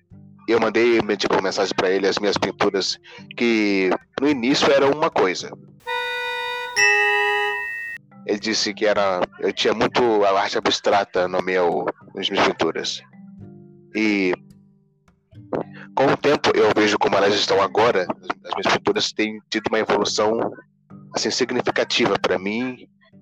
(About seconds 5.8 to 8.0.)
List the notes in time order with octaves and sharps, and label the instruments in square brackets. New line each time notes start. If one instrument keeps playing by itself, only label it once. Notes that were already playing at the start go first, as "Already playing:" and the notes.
[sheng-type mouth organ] B4 A#5
[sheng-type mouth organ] G#4 B5 [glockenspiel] A#6 B6 E7